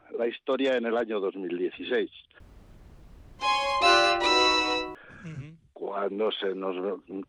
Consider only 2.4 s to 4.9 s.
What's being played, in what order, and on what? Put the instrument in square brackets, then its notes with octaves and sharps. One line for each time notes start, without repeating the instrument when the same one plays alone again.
[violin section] C#5 C6 [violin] G#5
[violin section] F4 G4 D5 [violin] E6 F#6
[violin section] D#4 F#4 B4 [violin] B5 E6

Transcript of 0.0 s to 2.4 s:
la historia en el año 2016